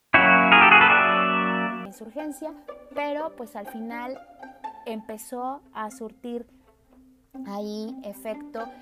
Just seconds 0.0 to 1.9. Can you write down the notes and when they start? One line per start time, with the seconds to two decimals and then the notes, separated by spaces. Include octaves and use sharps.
0.14 F#3 A#3 C#4 E4 F#4
0.52 G#4 A#4
0.61 G4 A4
0.71 F#4 G#4
0.81 A4 B4
0.90 D5 E5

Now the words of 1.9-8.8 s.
insurgencia, pero pues al final empezó a surtir ahí efecto